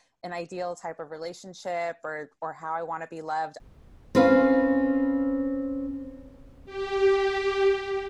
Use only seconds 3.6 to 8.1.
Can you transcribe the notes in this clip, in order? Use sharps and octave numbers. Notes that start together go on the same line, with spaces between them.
C4 C#4 B4 F5 G#5
G4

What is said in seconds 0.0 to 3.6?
an ideal type of relationship or or how I want to be loved.